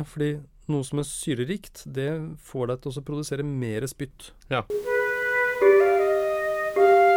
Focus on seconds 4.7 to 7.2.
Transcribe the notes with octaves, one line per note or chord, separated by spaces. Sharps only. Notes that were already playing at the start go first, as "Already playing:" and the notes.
Already playing: G#4
B4
G4 D5
F5
D#5
G4 F5